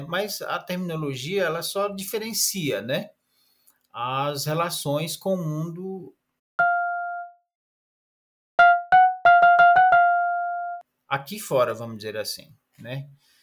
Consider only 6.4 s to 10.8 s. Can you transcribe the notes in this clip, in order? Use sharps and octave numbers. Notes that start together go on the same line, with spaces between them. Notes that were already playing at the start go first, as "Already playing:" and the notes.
F5 F6
F5 F6
F#5 F#6
F5 F6
F5 F6
F5 F6
F#5 F#6
F5 F6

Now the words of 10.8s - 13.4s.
aqui fora, vamos dizer assim, né?